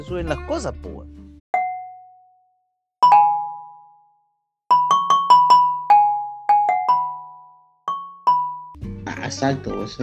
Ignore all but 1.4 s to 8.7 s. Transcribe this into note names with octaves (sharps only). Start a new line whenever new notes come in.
F#5
B5
G#5
B5
C#6
C#6
B5
B5
G#5
G#5
F#5
B5
C#6
B5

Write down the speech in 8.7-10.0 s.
Ah, exacto, eso